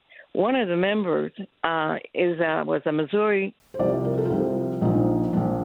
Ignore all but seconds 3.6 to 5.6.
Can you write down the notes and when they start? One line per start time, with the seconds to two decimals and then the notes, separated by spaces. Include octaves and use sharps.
3.74 C5
3.79 C2 C3 F3 D5
4.05 A#4
4.18 A4
4.25 F4
4.30 C2 C3 F3 G4
4.81 A#1 A#2 F3 D#4
5.33 A#1 A#2 F3 D4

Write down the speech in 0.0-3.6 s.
one of the members uh, is uh, was a Missouri.